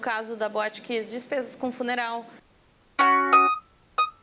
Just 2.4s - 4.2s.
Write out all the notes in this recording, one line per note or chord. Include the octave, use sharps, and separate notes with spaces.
C#4 F#4
D#6
D#6